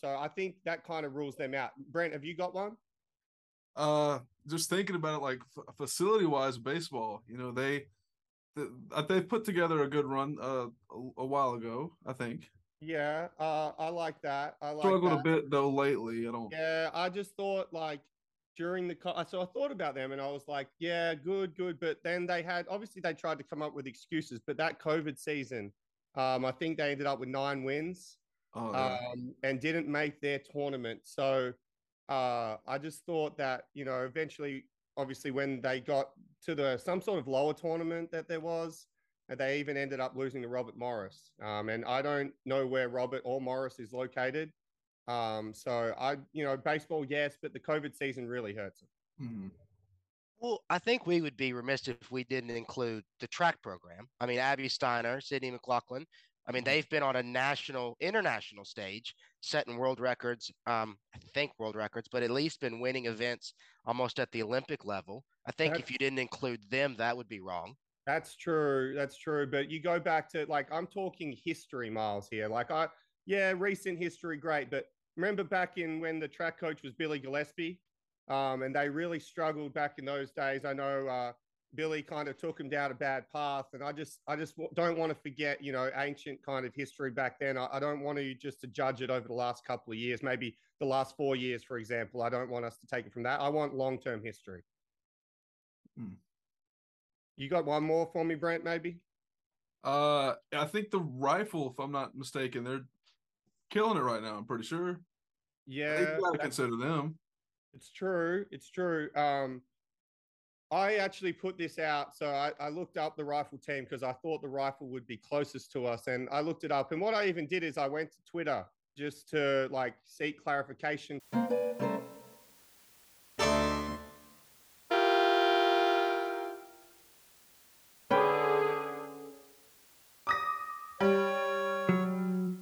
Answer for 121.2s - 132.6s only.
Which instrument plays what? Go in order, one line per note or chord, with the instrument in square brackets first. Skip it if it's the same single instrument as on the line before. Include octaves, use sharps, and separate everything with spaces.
[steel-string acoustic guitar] G#3 A#3 C4 C5
B4 D5 G#5
G3 A3 C#4 A4 A#4 C5
[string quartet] D2 C6 [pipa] A3 D#4 [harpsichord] A4 D5 E5
[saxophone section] E4 F4 G4 A#4
[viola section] D3 G#4 [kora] C#4 B4 G5
[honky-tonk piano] D6 D#6 A#6
[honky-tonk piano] G3 [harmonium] C#5
[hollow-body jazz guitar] F#3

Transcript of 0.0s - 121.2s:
So I think that kind of rules them out. Brent, have you got one? Uh, just thinking about it, like f- facility wise, baseball. You know, they uh, they put together a good run uh, a, a while ago. I think. Yeah, uh, I like that. I like struggled that. a bit though lately. I don't. Yeah, I just thought like during the so I thought about them and I was like, yeah, good, good. But then they had obviously they tried to come up with excuses, but that COVID season, um, I think they ended up with nine wins, Oh, yeah. um, and didn't make their tournament. So uh, I just thought that you know eventually, obviously, when they got to the some sort of lower tournament that there was, and they even ended up losing to Robert Morris. Um, and I don't know where Robert or Morris is located. Um, so I, you know, baseball, yes, but the COVID season really hurts them. Mhm. Well, I think we would be remiss if we didn't include the track program. I mean, Abby Steiner, Sydney McLaughlin. I mean, they've been on a national, international stage, setting world records. Um, I think world records, but at least been winning events almost at the Olympic level. I think if you didn't include them, that would be wrong. That's true. That's true. But you go back to like I'm talking history, Miles here. Like I, yeah, recent history, great. But remember back in when the track coach was Billy Gillespie, um, and they really struggled back in those days. I know uh, Billy kind of took him down a bad path, and I just, I just don't want to forget, you know, ancient kind of history back then. I, I don't want to just to judge it over the last couple of years, maybe the last four years, for example. I don't want us to take it from that. I want long term history. Hmm. You got one more for me, Brent? Maybe. Uh, I think the rifle, if I'm not mistaken, they're killing it right now. I'm pretty sure. Yeah, you gotta consider them. it's true. It's true. Um, I actually put this out. So I, I looked up the rifle team because I thought the rifle would be closest to us. And I looked it up. And what I even did is I went to Twitter just to like seek clarification.